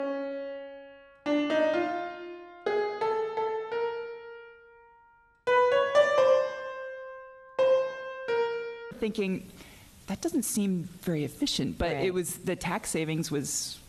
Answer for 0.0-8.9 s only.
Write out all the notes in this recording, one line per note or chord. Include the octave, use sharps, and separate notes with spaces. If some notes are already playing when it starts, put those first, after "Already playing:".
Already playing: C#4
D4
D#4
F4
G#4
A4
A4
A#4
B4
C#5
D5
C5
C5
A#4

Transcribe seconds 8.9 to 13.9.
thinking, that doesn't seem very efficient, but Right. it was the tax savings was